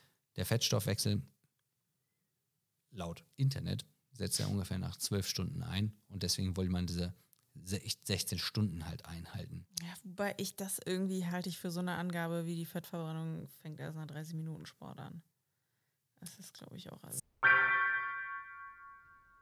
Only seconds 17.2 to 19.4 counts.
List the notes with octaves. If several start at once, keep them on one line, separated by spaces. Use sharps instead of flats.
C#6 F6 G6 A6 B6 D7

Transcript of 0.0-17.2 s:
Der Fettstoffwechsel laut Internet setzt ja ungefähr nach zwölf Stunden ein und deswegen wollte man diese se- 16 Stunden halt einhalten. Ja, wobei ich das irgendwie halte ich für so eine Angabe wie die Fettverbrennung fängt erst nach 30 Minuten Sport an. Das ist, glaube ich, auch alles.